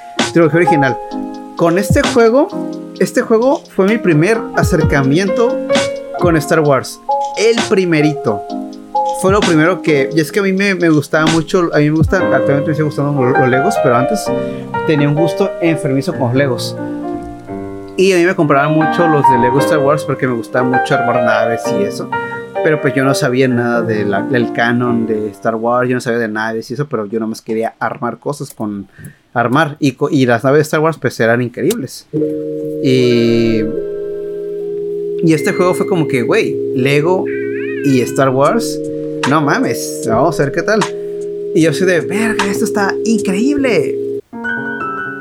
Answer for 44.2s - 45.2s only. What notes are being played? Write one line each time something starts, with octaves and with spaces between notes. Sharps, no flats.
A#3
F#6
G6
C#3
F#6
G3 E6
F#6
C#3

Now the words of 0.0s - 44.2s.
trilogía original. Con este juego, este juego fue mi primer acercamiento con Star Wars. El primerito. Fue lo primero que. Y es que a mí me, gustaba mucho. A mí me gusta. Actualmente me sigue gustando los, Legos. Pero antes tenía un gusto enfermizo con los Legos. Y a mí me compraban mucho los de Lego Star Wars porque me gustaba mucho armar naves y eso. Pero pues yo no sabía nada de del canon de Star Wars, yo no sabía de naves y eso, pero yo nomás quería armar cosas con armar. Y, y las naves de Star Wars pues eran increíbles. Y, y este juego fue como que, güey, Lego y Star Wars, no mames, vamos a ver qué tal. Y yo soy de, verga, esto está increíble.